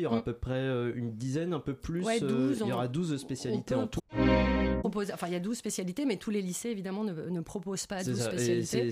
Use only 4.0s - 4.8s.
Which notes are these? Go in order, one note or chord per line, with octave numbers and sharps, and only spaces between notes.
B1 B2 G3 C4 D#4